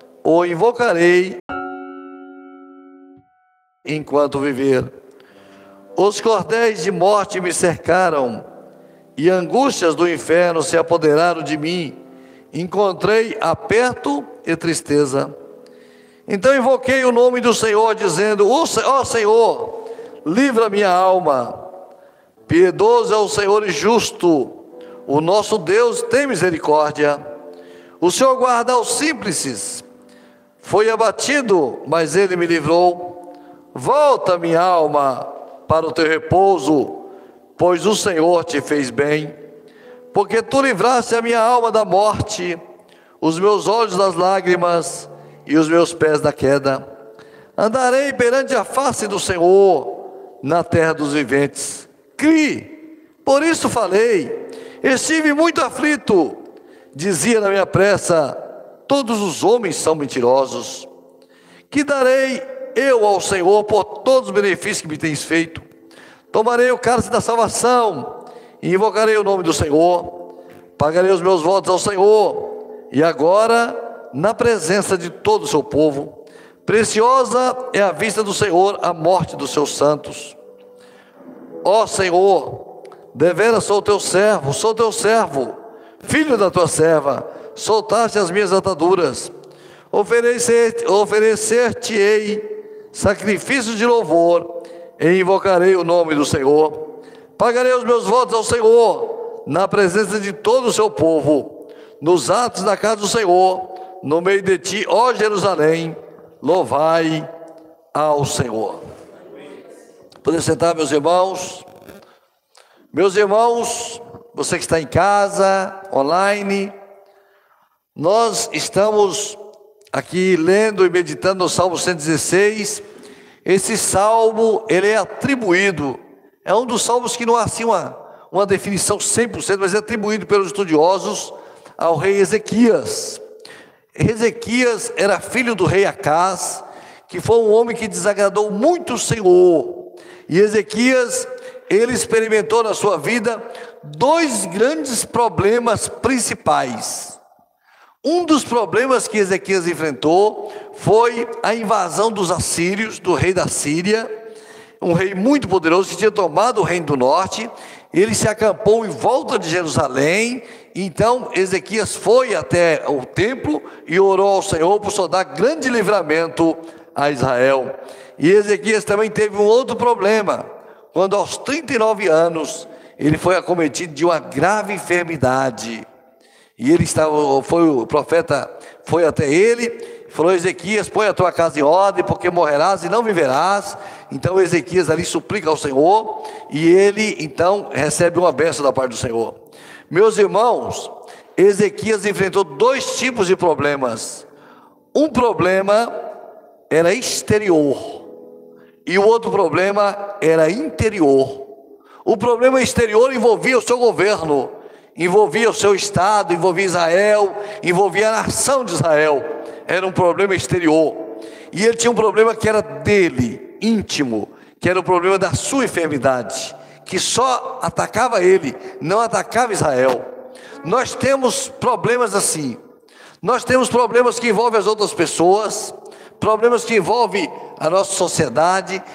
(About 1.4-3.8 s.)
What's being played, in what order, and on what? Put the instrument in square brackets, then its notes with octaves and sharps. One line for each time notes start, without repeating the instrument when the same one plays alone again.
[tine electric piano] C#4 F#4 [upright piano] F#5 E6 F6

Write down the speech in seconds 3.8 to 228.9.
enquanto viver. Os cordéis de morte me cercaram, e angústias do inferno se apoderaram de mim. Encontrei aperto e tristeza. Então invoquei o nome do Senhor, dizendo: Ó oh, Senhor, livra minha alma. Piedoso é o Senhor e justo, o nosso Deus tem misericórdia. O Senhor guarda os simples. Foi abatido, mas ele me livrou. Volta, minha alma, para o teu repouso, pois o Senhor te fez bem. Porque tu livraste a minha alma da morte os meus olhos das lágrimas e os meus pés da queda. Andarei perante a face do Senhor na terra dos viventes. Cri, por isso falei, estive muito aflito. Dizia na minha pressa: todos os homens são mentirosos. Que darei eu ao Senhor por todos os benefícios que me tens feito? Tomarei o cálice da salvação e invocarei o nome do Senhor. Pagarei os meus votos ao Senhor e agora na presença de todo o seu povo. Preciosa é a vista do Senhor a morte dos seus santos. Ó Senhor, deveras sou teu servo, sou teu servo, filho da tua serva, soltaste as minhas ataduras. Oferecer-te-ei oferecer sacrifício de louvor e invocarei o nome do Senhor. Pagarei os meus votos ao Senhor, na presença de todo o seu povo nos atos da casa do Senhor, no meio de ti, ó Jerusalém, louvai ao Senhor. Poder sentar, meus irmãos. Meus irmãos, você que está em casa, online, nós estamos aqui lendo e meditando no Salmo 116. Esse salmo, ele é atribuído, é um dos salmos que não há assim uma, uma definição 100%, mas é atribuído pelos estudiosos ao rei Ezequias. Ezequias era filho do rei Acás, que foi um homem que desagradou muito o Senhor. E Ezequias, ele experimentou na sua vida dois grandes problemas principais. Um dos problemas que Ezequias enfrentou foi a invasão dos assírios, do rei da Síria, um rei muito poderoso que tinha tomado o reino do norte. Ele se acampou em volta de Jerusalém então Ezequias foi até o templo e orou ao Senhor por só dar grande livramento a Israel. E Ezequias também teve um outro problema, quando aos 39 anos ele foi acometido de uma grave enfermidade. E ele estava, foi o profeta foi até ele, falou: Ezequias, põe a tua casa em ordem, porque morrerás e não viverás. Então Ezequias ali suplica ao Senhor, e ele então recebe uma bênção da parte do Senhor. Meus irmãos, Ezequias enfrentou dois tipos de problemas. Um problema era exterior e o outro problema era interior. O problema exterior envolvia o seu governo, envolvia o seu estado, envolvia Israel, envolvia a nação de Israel. Era um problema exterior. E ele tinha um problema que era dele, íntimo, que era o problema da sua enfermidade que só atacava ele, não atacava Israel. Nós temos problemas assim. Nós temos problemas que envolvem as outras pessoas, problemas que envolvem a nossa sociedade,